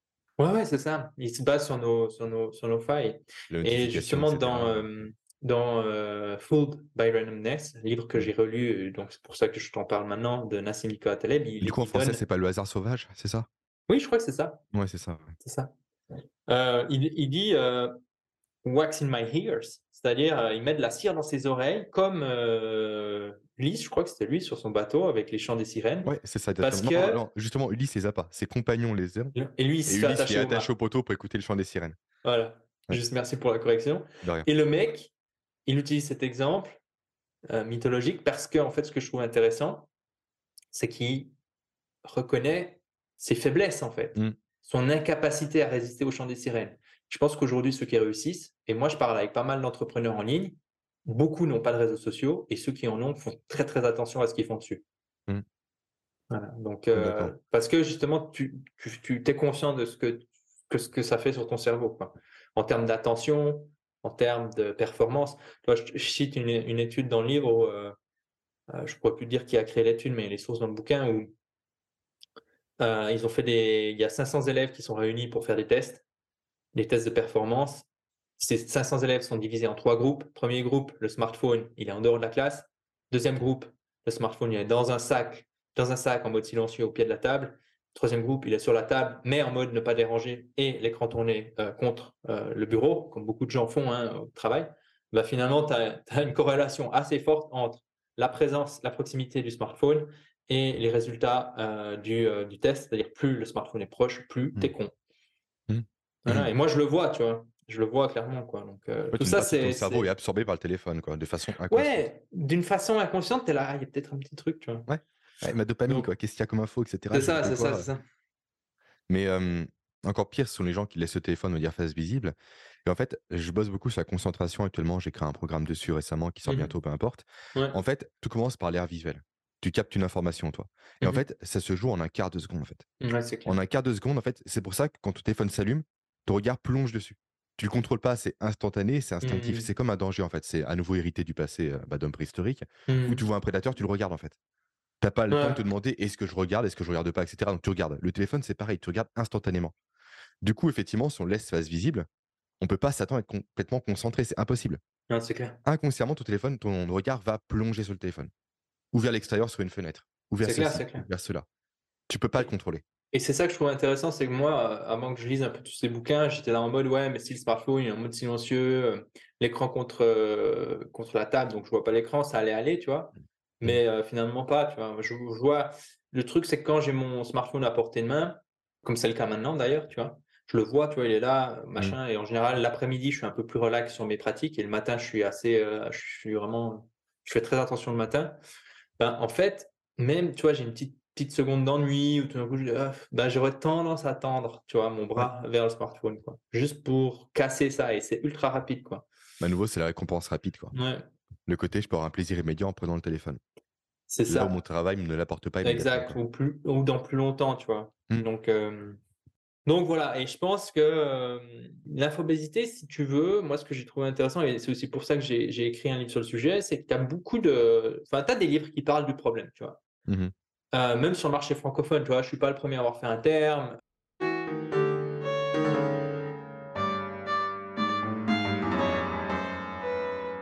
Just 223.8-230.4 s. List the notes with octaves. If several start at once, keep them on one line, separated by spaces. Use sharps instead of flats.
E3 F#4
D#3
D3 G4
C#5
D#3
D3
C#3
G2 D5
D5
G#2 D5
A2
G#2 F5
G2
E2
F#2
F2 C#5
F#2 C5
B4